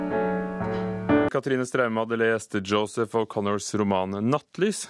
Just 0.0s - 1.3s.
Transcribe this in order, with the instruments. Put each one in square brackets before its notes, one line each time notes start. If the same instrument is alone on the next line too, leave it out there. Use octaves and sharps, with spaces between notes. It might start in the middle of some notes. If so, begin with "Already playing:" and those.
Already playing: [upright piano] F#3 A3 C#4 [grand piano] D4
[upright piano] F#3 A3 C#4
A2 F#3 A3
[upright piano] A2 F#3 A3 [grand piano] D4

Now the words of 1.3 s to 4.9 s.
Katrine Straume hadde lest Joseph O'Connors roman 'Nattlys',